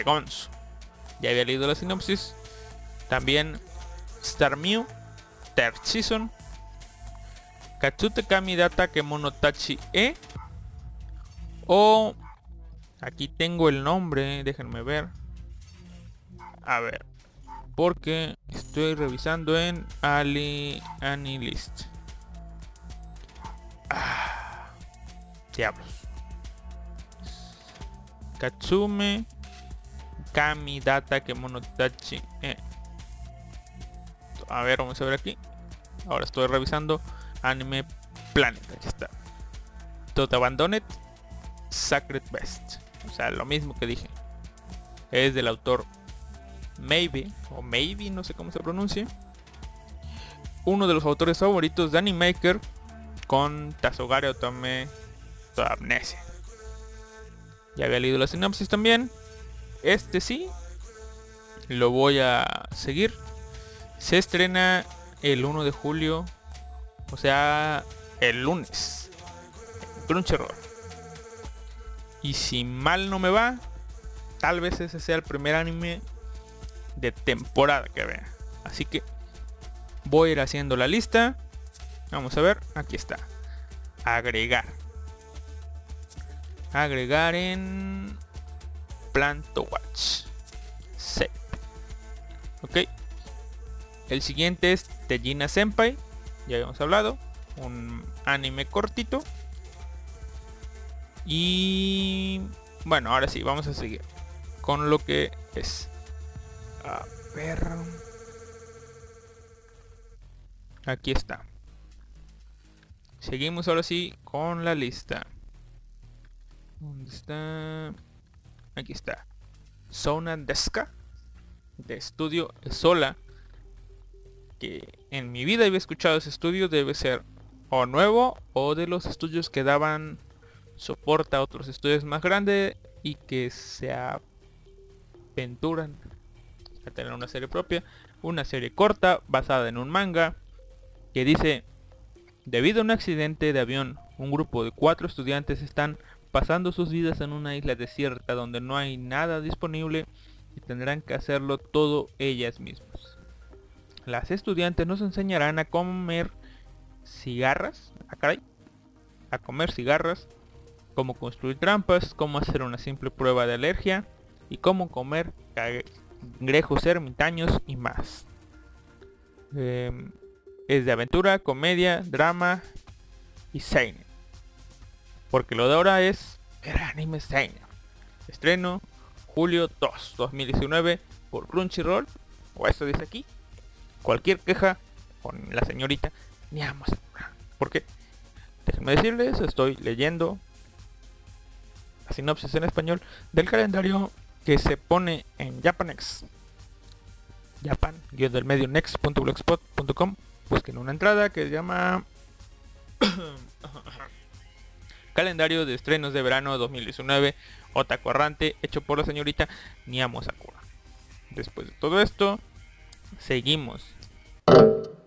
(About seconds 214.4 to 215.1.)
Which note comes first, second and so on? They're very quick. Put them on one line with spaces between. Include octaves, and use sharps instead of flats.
E2 C3 D#3 A2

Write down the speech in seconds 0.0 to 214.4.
Gonzo. Ya había leído la sinopsis. También Star Mew, Third Season, Katsute Kami Data Kemonotachi E. O aquí tengo el nombre, déjenme ver. A ver, porque estoy revisando en Ali Anilist. Ah, diablos. Katsume Kami Data Kemonotachi. Eh. A ver, vamos a ver aquí. Ahora estoy revisando Anime Planet. Aquí está. Tot Abandoned Sacred Best. O sea, lo mismo que dije. Es del autor Maybe, o Maybe, no sé cómo se pronuncia. Uno de los autores favoritos de Animaker con Tazogare Otome amnesia. Ya había leído la sinopsis también. Este sí, lo voy a seguir. Se estrena el 1 de julio, o sea, el lunes. Crunchyroll. Y si mal no me va, tal vez ese sea el primer anime de temporada que vea. Así que voy a ir haciendo la lista. Vamos a ver, aquí está. Agregar. agregar en Plan to Watch. Set. Ok. El siguiente es Tejina Senpai. Ya habíamos hablado. Un anime cortito. Y bueno, ahora sí, vamos a seguir con lo que es. A ver. Aquí está. Seguimos ahora sí con la lista. ¿Dónde está? Aquí está. Zona Deska de estudio Sola. Que en mi vida había escuchado ese estudio. Debe ser o nuevo o de los estudios que daban soporte a otros estudios más grandes y que se aventuran a tener una serie propia. Una serie corta basada en un manga que dice Debido a un accidente de avión, un grupo de cuatro estudiantes están pasando sus vidas en una isla desierta donde no hay nada disponible y tendrán que hacerlo todo ellas mismas. Las estudiantes nos enseñarán a comer cigarras, ah, a comer cigarras, cómo construir trampas, cómo hacer una simple prueba de alergia y cómo comer cangrejos ermitaños y más. Em, es de aventura, comedia, drama y seinen. Porque lo de ahora es el anime seinen. Estreno julio 2, 2019 por Crunchyroll. O eso dice aquí. Cualquier queja con la señorita ni amos. Porque déjenme decirles, estoy leyendo la sinopsis en español del calendario que se pone en Japanex. Japan, guion del medio next.blogspot.com busquen una entrada que se llama Calendario de estrenos de verano 2019 Otaku Arrante hecho por la señorita Niamo Sakura. Después de todo esto, seguimos.